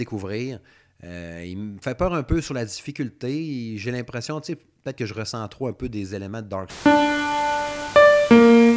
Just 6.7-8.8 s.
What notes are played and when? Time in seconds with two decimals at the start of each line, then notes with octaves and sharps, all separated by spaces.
6.86 D4
7.96 D5
8.31 A#3